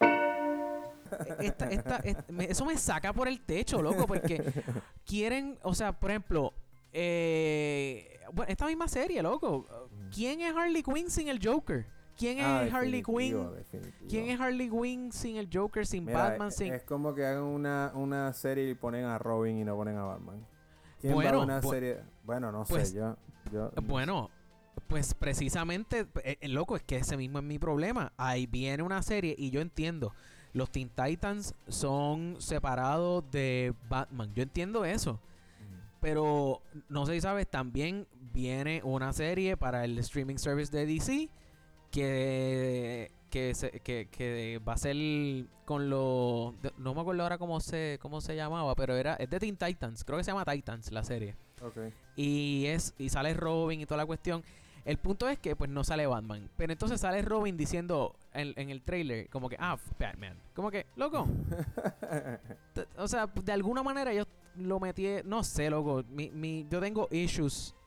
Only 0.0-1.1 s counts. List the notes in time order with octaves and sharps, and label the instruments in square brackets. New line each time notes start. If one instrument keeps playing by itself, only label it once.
[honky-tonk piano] D4 F4 A#5 F#6 C#7 E7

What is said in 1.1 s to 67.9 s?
esta, esta, est- me- eso me saca por el techo, loco, porque quieren, o sea, por ejemplo, eh, bueno, esta misma serie, loco, ¿quién es Harley Quinn sin el Joker? ¿quién es Ah, Harley Quinn? ¿Quién es Harley Quinn sin el Joker, sin Mira, Batman, es, sin... es como que hagan una, una serie y ponen a Robin y no ponen a Batman. ¿Quién va Bueno, a una serie? Bueno, no pues, sé, yo... yo Bueno, pues precisamente, eh, eh, loco, es que ese mismo es mi problema. Ahí viene una serie y yo entiendo, los Teen Titans son separados de Batman. Yo entiendo eso. Pero no sé si sabes, también viene una serie para el streaming service de DC que, que, se- que, que va a ser con los... No me acuerdo ahora cómo se, cómo se llamaba, pero era es de Teen Titans. Creo que se llama Titans la serie. Ok. Y es y sale Robin y toda la cuestión. El punto es que pues no sale Batman. Pero entonces sale Robin diciendo en, en el trailer como que, ah, Batman. Como que, loco. O sea, de alguna manera yo lo metí, no sé, loco. Mi, mi, yo tengo issues.